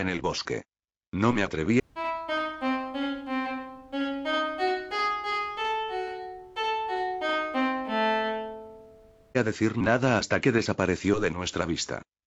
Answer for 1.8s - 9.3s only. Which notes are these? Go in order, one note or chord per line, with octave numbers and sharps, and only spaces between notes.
E4
D#4
C4
C#4
C4
C#4
D#4
F#4
G#4
G#4
A4
F#4
A4
F#4
D#4
C4
A3